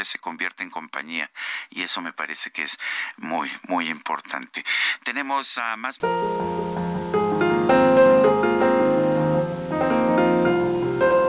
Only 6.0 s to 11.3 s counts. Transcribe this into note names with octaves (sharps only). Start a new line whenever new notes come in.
F3 A#4
G#3
F2
G#3
F2
F2
G#2 G#4
D#3
F4
A#3
A#3 C4
A#3
C5
G#2
A#3 G#4
A#3 F4
A#3 C4
D#3
D#3
D#2
F3
F3
F2 D#4
C4
F3 A#3
F3 D#4
F4
F3
C2 F4
C3
C3
C2 C5
C5